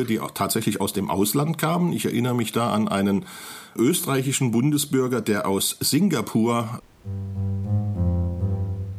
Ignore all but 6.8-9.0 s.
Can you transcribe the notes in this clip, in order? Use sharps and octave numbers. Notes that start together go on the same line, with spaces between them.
G2
G2
G#2
F2
G2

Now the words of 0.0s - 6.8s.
die auch tatsächlich aus dem Ausland kamen. Ich erinnere mich da an einen österreichischen Bundesbürger, der aus Singapur